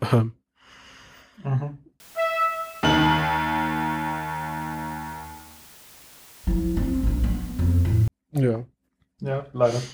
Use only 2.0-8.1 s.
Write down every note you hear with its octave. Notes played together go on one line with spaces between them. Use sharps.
E5
D#2 D#3 F#7
F3 E4
C4
A#1 F3
B3
F2
A2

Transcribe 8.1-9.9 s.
ja. Ja, leider.